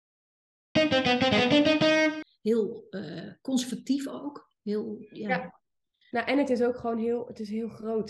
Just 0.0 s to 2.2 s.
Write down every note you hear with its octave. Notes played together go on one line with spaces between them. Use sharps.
D#4
C4
B3
C4
G#3
B3
D4
D#4
D#4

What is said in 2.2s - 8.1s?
heel conservatief ook. Heel, ja. ja. Nou, en het is ook gewoon heel, het is heel groot.